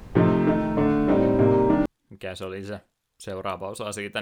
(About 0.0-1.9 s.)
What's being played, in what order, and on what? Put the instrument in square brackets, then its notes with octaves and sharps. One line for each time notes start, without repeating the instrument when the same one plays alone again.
[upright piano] C3 F3 A3 D#4
D#3 A3 D#4
D3 A3 D4
A2 G3 C4 D#4
C3 G3 A#3 D#4
D#3 G3 D4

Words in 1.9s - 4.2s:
mikä se oli se seuraava osa siitä,